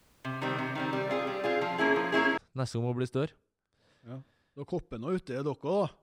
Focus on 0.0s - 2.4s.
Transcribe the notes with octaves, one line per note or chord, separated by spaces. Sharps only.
C3
D#3 G3 C4
C3
D#3 G3 C4
G3
C4 F4 G#4
G3
C4 F4 G#4
F3
A#3 C#4 E4 G#4
F3
A#3 C#4 E4 G#4